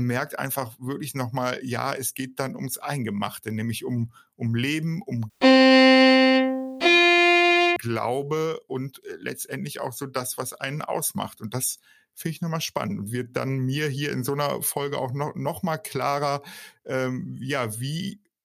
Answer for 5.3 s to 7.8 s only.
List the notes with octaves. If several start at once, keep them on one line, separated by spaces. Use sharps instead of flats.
C4
F4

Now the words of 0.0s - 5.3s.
merkt einfach wirklich nochmal, ja, es geht dann ums Eingemachte, nämlich um, um Leben, um